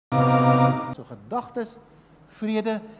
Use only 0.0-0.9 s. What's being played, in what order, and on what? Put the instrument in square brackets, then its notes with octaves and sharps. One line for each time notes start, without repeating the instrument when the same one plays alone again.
[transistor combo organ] C3 B3 D#4 F5 A#5 D6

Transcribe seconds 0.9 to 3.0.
so gedagtes, vrede,